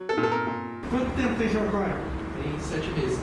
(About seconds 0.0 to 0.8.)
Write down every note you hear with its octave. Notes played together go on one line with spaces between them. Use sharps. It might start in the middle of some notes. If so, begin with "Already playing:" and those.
Already playing: F#3
A4
A#2
A4
A#4
A#2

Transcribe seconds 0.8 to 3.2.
Quanto tempo tem seu aquário? Tem sete meses.